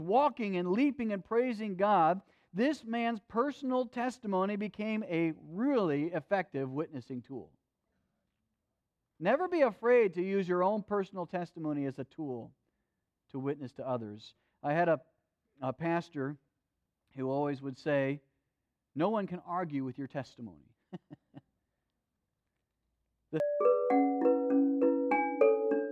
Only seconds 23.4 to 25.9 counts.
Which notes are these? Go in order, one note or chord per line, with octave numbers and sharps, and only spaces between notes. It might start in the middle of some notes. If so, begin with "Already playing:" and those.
Already playing: D5
G#4 B4
C#4 F#5
E4 B4
C#4
E4 B4
D4 G#5
A4 C#5
D4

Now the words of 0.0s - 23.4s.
walking and leaping and praising God, this man's personal testimony became a really effective witnessing tool. Never be afraid to use your own personal testimony as a tool to witness to others. I had a, a pastor who always would say, No one can argue with your testimony. the